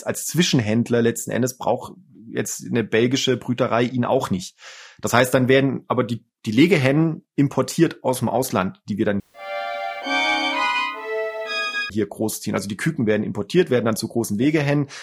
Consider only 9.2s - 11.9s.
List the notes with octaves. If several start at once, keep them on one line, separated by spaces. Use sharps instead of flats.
D5 F5 G5
C#4 D#4 F#5 D6 G6 C#7
B5 C6 D#6 F#6
A4 E5
D#6 G#6